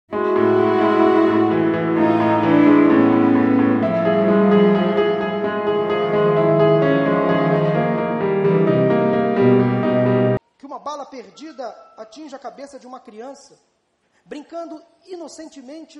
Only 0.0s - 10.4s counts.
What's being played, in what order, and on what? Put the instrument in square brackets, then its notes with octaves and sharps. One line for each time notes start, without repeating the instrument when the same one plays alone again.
[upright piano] G#3 [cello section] E4 F#4
[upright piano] A2
G#3
G#3
G#3
A2
E3
E3
[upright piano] A2 [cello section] D#4 F4
[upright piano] A2
[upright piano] E3 [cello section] D4 E4
[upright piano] G#3
[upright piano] A2 [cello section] B3 C#4
[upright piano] A2
A2
A2
[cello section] F3 G3 [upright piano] E4
[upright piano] G#4
G#3
G#4
G#4
G#4
G#4
G#3
[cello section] D#3 F3 [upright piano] G#4
[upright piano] G#4
G#3
E4
[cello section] D#3 F3 [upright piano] G#4
[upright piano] C#4
G#3
G#4
D#4
A#3
A#3
G3
[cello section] D3 E3 [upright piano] G3
[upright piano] D#4
[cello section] C3
[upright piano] A#3
A#3
[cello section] B2 [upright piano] G3
[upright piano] G3
[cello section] B2 [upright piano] D#4
[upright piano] G3